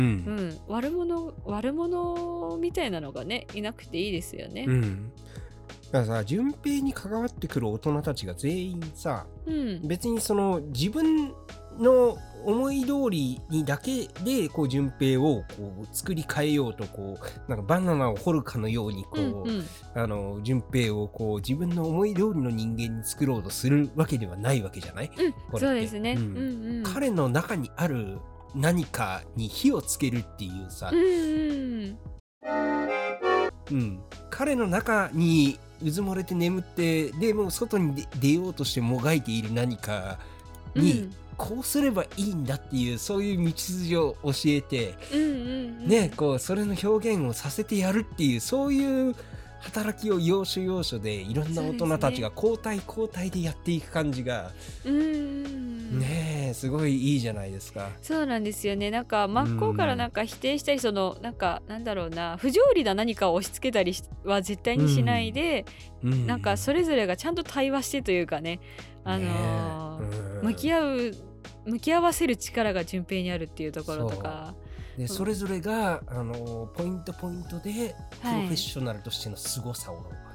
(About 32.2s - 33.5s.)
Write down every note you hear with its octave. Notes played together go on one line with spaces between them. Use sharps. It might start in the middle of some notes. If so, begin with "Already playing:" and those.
D2 C4 D4 D#5
G3 G#4 C5 F5 G5
E2 C4 F#4 A#4 D5